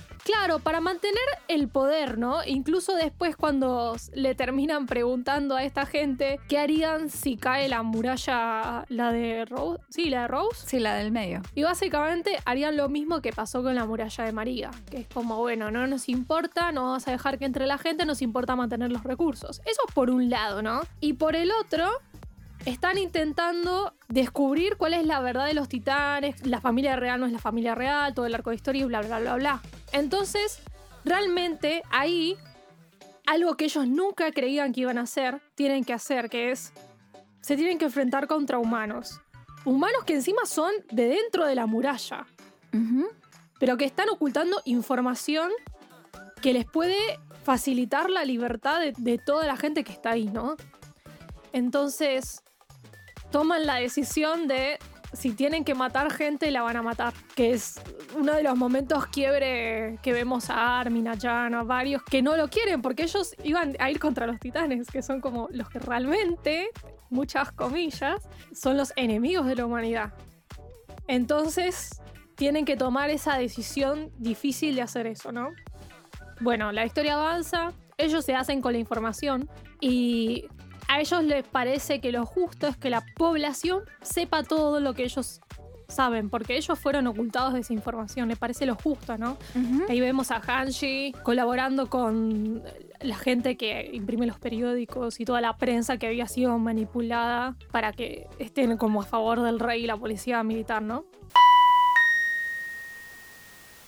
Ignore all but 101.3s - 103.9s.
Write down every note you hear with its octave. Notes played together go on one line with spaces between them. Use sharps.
B5
A#6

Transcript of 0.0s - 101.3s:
Claro, para mantener el poder, ¿no? Incluso después cuando le terminan preguntando a esta gente qué harían si cae la muralla, la de Rose. Sí, la de Rose. Sí, la del medio. Y básicamente harían lo mismo que pasó con la muralla de María, que es como, bueno, no nos importa, no vamos a dejar que entre la gente, nos importa mantener los recursos. Eso por un lado, ¿no? Y por el otro, están intentando descubrir cuál es la verdad de los titanes, la familia real no es la familia real, todo el arco de historia y bla, bla, bla, bla. Entonces, realmente ahí, algo que ellos nunca creían que iban a hacer, tienen que hacer, que es, se tienen que enfrentar contra humanos. Humanos que encima son de dentro de la muralla, pero que están ocultando información que les puede facilitar la libertad de, de toda la gente que está ahí, ¿no? Entonces, toman la decisión de si tienen que matar gente, la van a matar. Que es uno de los momentos quiebre que vemos a Armin, a Jan, a varios que no lo quieren porque ellos iban a ir contra los titanes, que son como los que realmente, muchas comillas, son los enemigos de la humanidad. Entonces, tienen que tomar esa decisión difícil de hacer eso, ¿no? Bueno, la historia avanza, ellos se hacen con la información y a ellos les parece que lo justo es que la población sepa todo lo que ellos saben, porque ellos fueron ocultados de esa información, les parece lo justo, ¿no? Ahí vemos a Hanshi colaborando con la gente que imprime los periódicos y toda la prensa que había sido manipulada para que estén como a favor del rey y la policía militar, ¿no?